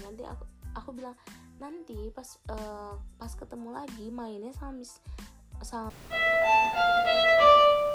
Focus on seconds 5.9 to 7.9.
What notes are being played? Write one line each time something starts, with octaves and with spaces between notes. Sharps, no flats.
E5
A5
F5
E5
D5